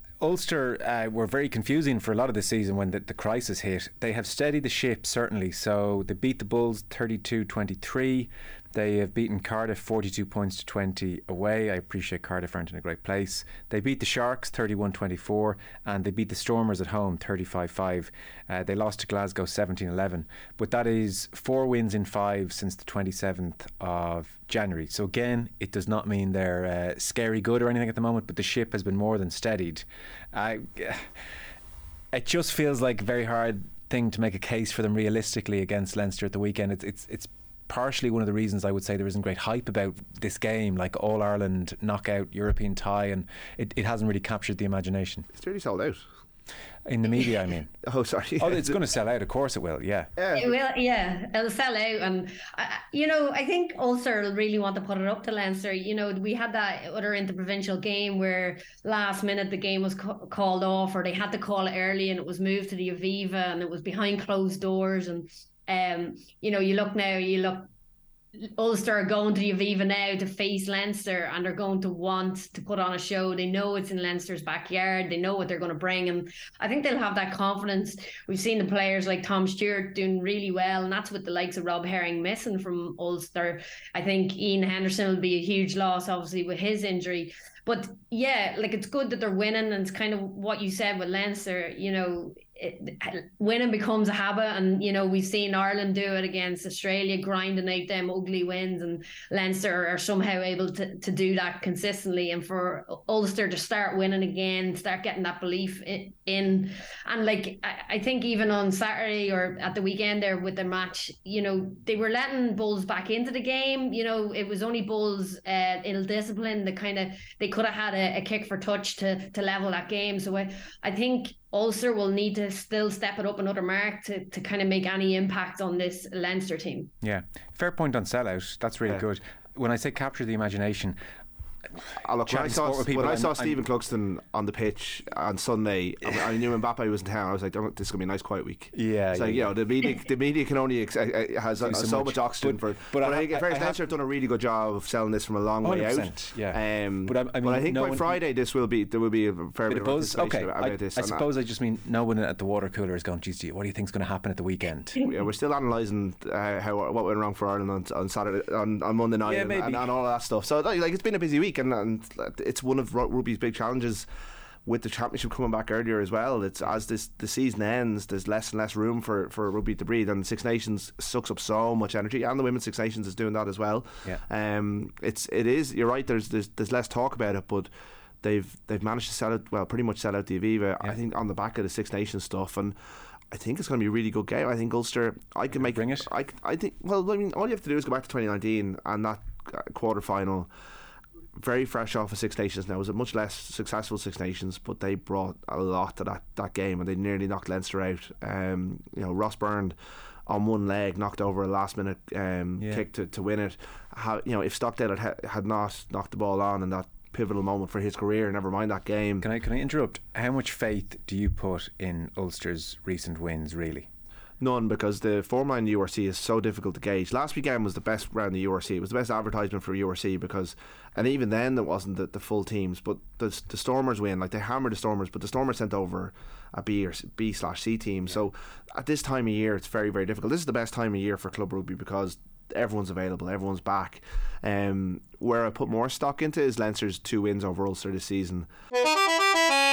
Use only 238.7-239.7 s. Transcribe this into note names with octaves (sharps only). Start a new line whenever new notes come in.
B3
D#4
G4
E4
G4
E4
C#4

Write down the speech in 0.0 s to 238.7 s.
Ulster uh, were very confusing for a lot of the season when the, the crisis hit. They have steadied the ship, certainly. So they beat the Bulls 32 23. They have beaten Cardiff 42 points to 20 away. I appreciate Cardiff aren't in a great place. They beat the Sharks 31 24, and they beat the Stormers at home 35 5. Uh, they lost to Glasgow 17 11. But that is four wins in five since the 27th of January. So again, it does not mean they're uh, scary good or anything at the moment, but the ship has been more than steadied. I it just feels like a very hard thing to make a case for them realistically against Leinster at the weekend. It's it's it's partially one of the reasons I would say there isn't great hype about this game, like All Ireland knockout European tie, and it, it hasn't really captured the imagination It's nearly sold out. in the media. I mean, Oh, sorry. oh, it's going to sell out. Of course, it will. Yeah. It will, yeah, it'll sell out, and uh, you know, I think Ulster really want to put it up to Leinster. You know, we had that other interprovincial game where last minute the game was ca- called off, or they had to call it early, and it was moved to the Aviva, and it was behind closed doors, and um, you know, you look now, you look Ulster are going to the Aviva now to face Leinster and they're going to want to put on a show. They know it's in Leinster's backyard. They know what they're going to bring. And I think they'll have that confidence. We've seen the players like Tom Stewart doing really well. And that's with the likes of Rob Herring missing from Ulster. I think Iain Henderson will be a huge loss, obviously, with his injury. But yeah, like it's good that they're winning. And it's kind of what you said with Leinster, you know, it, winning becomes a habit. And, you know, we've seen Ireland do it against Australia, grinding out them ugly wins. And Leinster are somehow able to, to do that consistently. And for Ulster to start winning again, start getting that belief in. and like, I, I think even on Saturday or at the weekend there with their match, you know, they were letting Bulls back into the game. You know, it was only Bulls uh, ill discipline that kind of, they could have had a, a kick for touch to, to level that game. So I, I think Ulster will need to still step it up another mark to, to kind of make any impact on this Leinster team. Yeah. Fair point on sellout. That's really Yeah. good. When I say capture the imagination, Oh, look, when I saw, sport with people, when I saw I'm- Stephen Cluxton on the pitch on Sunday, I, I knew Mbappe was in town. I was like, oh, "This is gonna be a nice, quiet week." Yeah, it's like yeah, you know, the media, the media can only ex- uh, uh, has so, so much, much. oxygen But- for. but But, I I, think I Fair have- have done a really good job of selling this from a long way out. yeah. Um, But I- I mean, I think no by one- Friday this will be there will be a fair bit bit of buzz. Okay, I. I that- suppose I just mean no one at the water cooler is going, geez, what do you think's going to happen at the weekend? yeah, we're still analysing uh, how what went wrong for Ireland on, on Saturday on, on Monday night Yeah, and, and, and all that stuff. So like, like, it's been a busy week and, and it's one of ru- rugby's big challenges with the championship coming back earlier as well. It's as this the season ends, there's less and less room for, for rugby to breathe, and Six Nations sucks up so much energy, and the Women's Six Nations is doing that as well. Yeah. Um, it's it is. You're right. There's there's, there's less talk about it, but. They've they've managed to sell it well, pretty much sell out the Aviva. I think on the back of the Six Nations stuff, and I think it's going to be a really good game. I think Ulster. I can make Bring it. I, I think. Well, I mean, all you have to do is go back to 2019 and that quarter final. Very fresh off of Six Nations now. It was a much less successful Six Nations, but they brought a lot to that, that game and they nearly knocked Leinster out. Um, you know, Ross Byrne on one leg knocked over a last minute um, Yeah. kick to, to win it. How, you know, if Stockdale had, had not knocked the ball on in that pivotal moment for his career, never mind that game. Can I can I interrupt? How much faith do you put in Ulster's recent wins? Really? None, because the form line URC is so difficult to gauge. Last weekend was the best round of URC. It was the best advertisement for URC because, and even then, there wasn't the, the full teams. But the, the Stormers win, like they hammered the Stormers, but the Stormers sent over a B or B slash C team. So at this time of year, it's very very difficult. This is the best time of year for club rugby because everyone's available, everyone's back. Um, where I put more stock into is Leinster's two wins over Ulster this season,